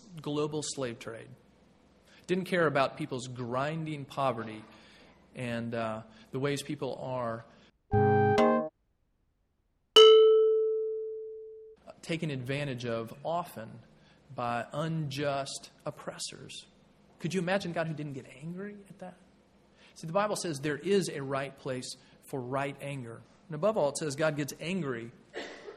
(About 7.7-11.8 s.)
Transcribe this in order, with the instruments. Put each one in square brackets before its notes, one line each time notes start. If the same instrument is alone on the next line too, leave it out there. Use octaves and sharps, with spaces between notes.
[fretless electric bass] G#2 C3 [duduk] G#4 [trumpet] G5
[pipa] D#3 [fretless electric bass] A#3 [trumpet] C5
[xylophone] A4 F#7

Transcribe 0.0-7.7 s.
global slave trade, didn't care about people's grinding poverty and uh, the ways people are